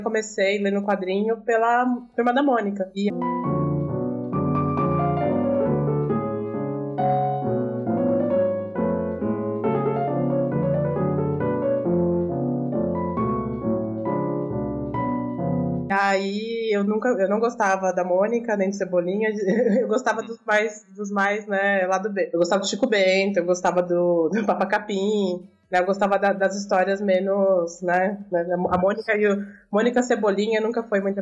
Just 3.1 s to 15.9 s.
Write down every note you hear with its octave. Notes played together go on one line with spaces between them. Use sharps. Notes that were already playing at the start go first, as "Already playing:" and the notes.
Already playing: F3 B3
B5
F2 D3 F#3 A3 C#4 C#6
B2 F#3 B3 D4
F#2 D3 G#3 B3 D4 D6
D6
F2 D3 G#3 C#4 D6
F5
F5
G#2 F#3 B3 D4 D5
D5
C#5
C#5
A4
D2 D3 F#3 A3 B4
A4
A2 G#3 C#4 G#4
C#3 G#3 D4
C#3 G#3 C#4 F#5
B2 A3 C#4
A2 F3 B3 D4 F5
C#5
C#5
D5
G#2 F#3 C#4 C#5
F2 F3 A3 C#4 B4
A2 G#3 C#4
C#3 F#3 A3 C#4 A4
G#4
A4
F5
C#3 F3 B3 D4 D5
C#5
F2 D3 F3 A3 D4 B4
C#5
D5
B4
F#2 D3 F#3 A3 G#4
A4
B2 A3 D4 B4
C#5
F2 F3 A3
C#3 F3 B3 D4
F2 F3 A3 C#4 D5
B5
C#2 B2 A3 C#6
A2 F#3 C#4
C#3 F3 G#3 D4 B5
C#2 B2 G#3 D4
B2 F#3 B3 D4 B5
F2 C#3 F3 B3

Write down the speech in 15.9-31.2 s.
aí eu nunca, eu não gostava da Mônica, nem de Cebolinha, eu gostava dos mais, dos mais, né, lá do B. Eu gostava do Chico Bento, eu gostava do, do Papa Capim, né, eu gostava da, das histórias menos, né, né, a Mônica e o Mônica Cebolinha nunca foi muito a